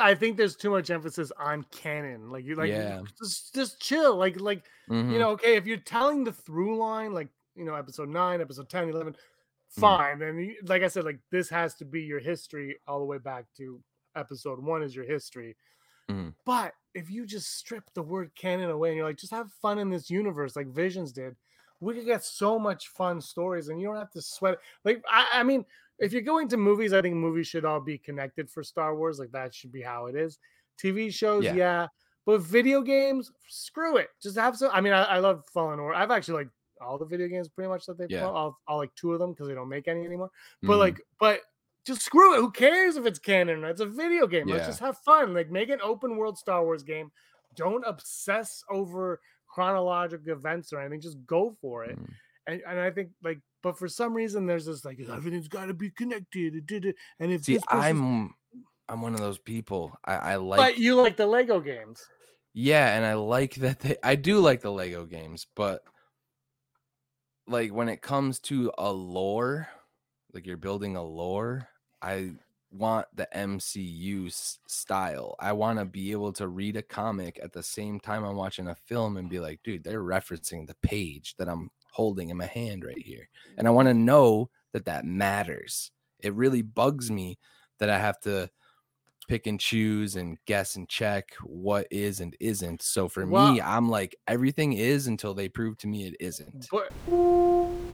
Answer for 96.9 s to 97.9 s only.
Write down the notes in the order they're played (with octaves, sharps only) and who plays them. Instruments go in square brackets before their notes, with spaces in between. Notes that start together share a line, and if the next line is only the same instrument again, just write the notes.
[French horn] F4